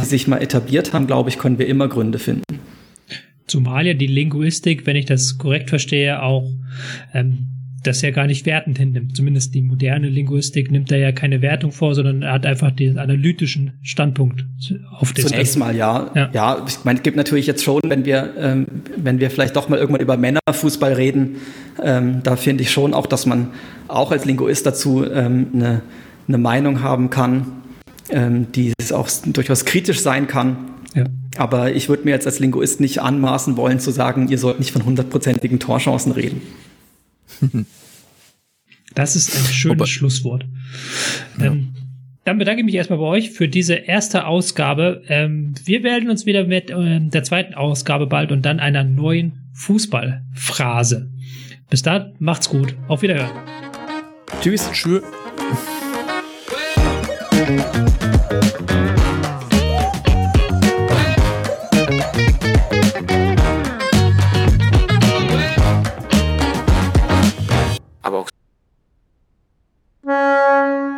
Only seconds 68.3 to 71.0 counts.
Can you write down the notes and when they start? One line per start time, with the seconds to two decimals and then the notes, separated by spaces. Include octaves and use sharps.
70.06 C#4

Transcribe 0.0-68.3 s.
sie sich mal etabliert haben, glaube ich, können wir immer Gründe finden. Zumal ja die Linguistik, wenn ich das korrekt verstehe, auch ähm, das ja gar nicht wertend hinnimmt. Zumindest die moderne Linguistik nimmt da ja keine Wertung vor, sondern er hat einfach den analytischen Standpunkt auf den Zunächst mal, ja. ja. Ja, ich meine, es gibt natürlich jetzt schon, wenn wir, ähm, wenn wir vielleicht doch mal irgendwann über Männerfußball reden, ähm, da finde ich schon auch, dass man auch als Linguist dazu ähm, eine, eine Meinung haben kann, ähm, die auch durchaus kritisch sein kann. Ja. Aber ich würde mir jetzt als Linguist nicht anmaßen wollen zu sagen, ihr sollt nicht von hundertprozentigen Torchancen reden. Das ist ein schönes Aber, Schlusswort. Ja. Ähm, dann bedanke ich mich erstmal bei euch für diese erste Ausgabe. Ähm, wir werden uns wieder mit äh, der zweiten Ausgabe bald und dann einer neuen Fußballphrase. Bis dann, macht's gut. Auf Wiederhören. Tschüss. Tschüss. auch